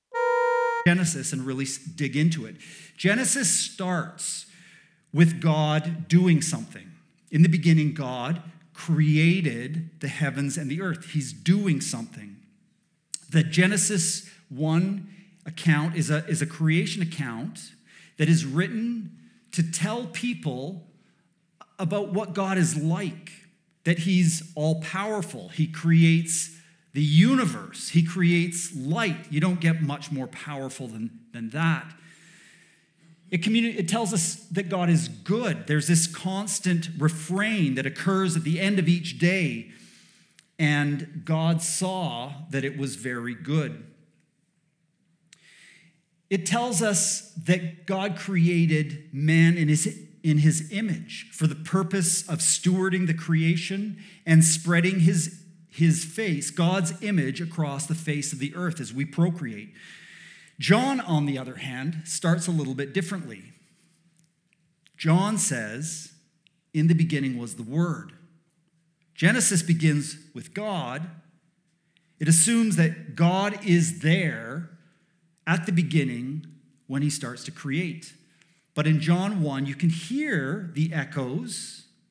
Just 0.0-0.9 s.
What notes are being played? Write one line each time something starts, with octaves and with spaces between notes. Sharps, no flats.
A#4 B4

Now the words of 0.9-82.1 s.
and really dig into it. Genesis starts with God doing something. In the beginning, God created the heavens and the earth. He's doing something. The Genesis 1 account is a, is a creation account that is written to tell people about what God is like, that He's all powerful. He creates the universe, He creates light. You don't get much more powerful than, than that. It, communi- it tells us that God is good. There's this constant refrain that occurs at the end of each day. And God saw that it was very good. It tells us that God created man in his, in his image for the purpose of stewarding the creation and spreading his, his face, God's image, across the face of the earth as we procreate. John, on the other hand, starts a little bit differently. John says, In the beginning was the Word. Genesis begins with God. It assumes that God is there at the beginning when he starts to create. But in John 1, you can hear the echoes